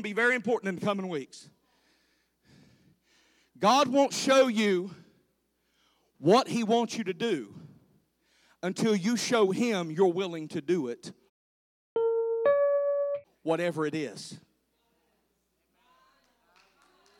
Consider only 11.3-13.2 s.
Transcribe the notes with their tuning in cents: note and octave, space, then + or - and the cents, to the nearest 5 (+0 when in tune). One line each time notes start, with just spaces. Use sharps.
A#4 -35
C#5 +45